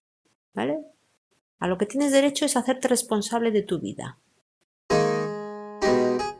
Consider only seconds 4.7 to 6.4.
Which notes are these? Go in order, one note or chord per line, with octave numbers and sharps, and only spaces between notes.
D#3 G#3 A#3 D#4 G#4
B2 G#3 D#4 G4
G#4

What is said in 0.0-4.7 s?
¿Vale? A lo que tienes derecho es hacerte responsable de tu vida.